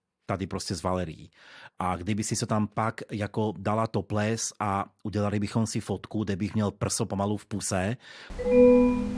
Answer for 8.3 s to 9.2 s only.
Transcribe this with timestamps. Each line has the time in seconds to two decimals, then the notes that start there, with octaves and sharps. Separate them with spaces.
8.39 B4
8.45 G#3
8.51 B3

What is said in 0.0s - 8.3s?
tady prostě z Valerí. A kdyby si se tam pak jako dala toples a udělali bychom si fotku, kde bych měl prso pomalu v puse,